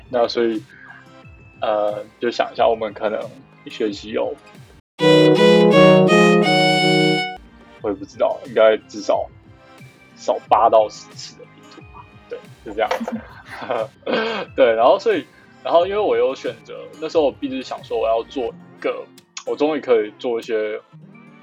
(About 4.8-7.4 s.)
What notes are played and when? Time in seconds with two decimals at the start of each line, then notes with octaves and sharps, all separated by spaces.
5.00 D#3 F#3 B4
5.36 F3 G#3 B4
5.72 D#3 F#3 C#5
6.08 F3 G#3 D#5
6.44 D#3 F#3 F#5
6.80 D#3 F#3